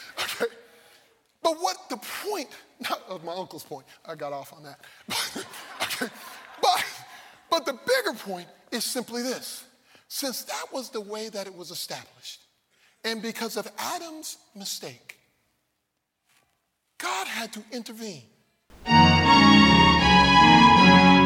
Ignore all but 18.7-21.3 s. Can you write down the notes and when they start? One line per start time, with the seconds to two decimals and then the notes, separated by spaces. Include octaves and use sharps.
18.87 F2 D#3 A#3 F#5 A#5
19.25 F#2 D#3 G#3 C#4 A#5 C#6
19.63 D#2 C#3 F3
20.00 C#2 C#3 F#3 G#5 B5
20.38 F2 D#3 A#3
20.75 F2 C#3 F#3 C#4 G#5 B5